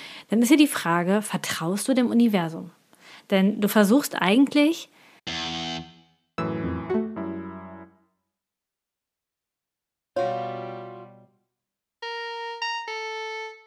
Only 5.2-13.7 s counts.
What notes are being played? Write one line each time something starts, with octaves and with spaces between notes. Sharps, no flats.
E2
F#2 A2 E3 E6
F2
A3 F#4
F#2 G3 E4
B2 G3 F4 F#4 C#5
A#4
A#5
A4